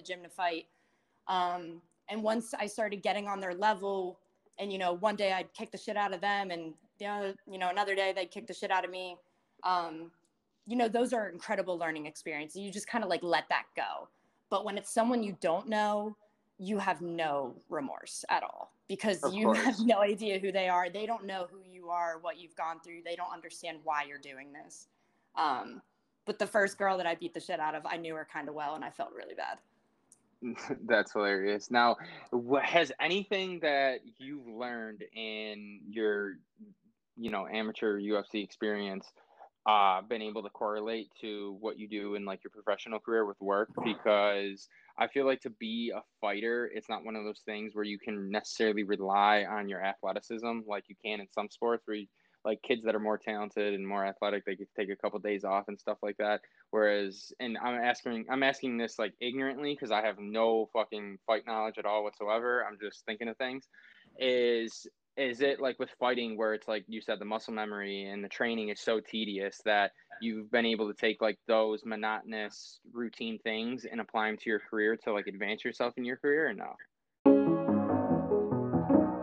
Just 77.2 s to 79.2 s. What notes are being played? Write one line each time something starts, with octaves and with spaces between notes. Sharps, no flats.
G#3 C#4
E3
G#2
G#1
E2
G#3
B2
E2
C#4
B1 D#4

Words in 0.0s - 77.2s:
gym to fight um, and once i started getting on their level and you know one day i'd kick the shit out of them and the other, you know another day they'd kick the shit out of me um, you know, those are incredible learning experiences. You just kind of like let that go. But when it's someone you don't know, you have no remorse at all because of you course. have no idea who they are. They don't know who you are, what you've gone through. They don't understand why you're doing this. Um, but the first girl that I beat the shit out of, I knew her kind of well and I felt really bad. That's hilarious. Now, has anything that you've learned in your, you know, amateur UFC experience uh, been able to correlate to what you do in like your professional career with work? Because I feel like to be a fighter, it's not one of those things where you can necessarily rely on your athleticism like you can in some sports where you like kids that are more talented and more athletic they could take a couple days off and stuff like that. Whereas and i'm asking i'm asking this like ignorantly because i have no fucking fight knowledge at all whatsoever. I'm just thinking of things. Is is it like with fighting where it's like you said the muscle memory and the training is so tedious that you've been able to take like those monotonous routine things and apply them to your career to like advance yourself in your career or no?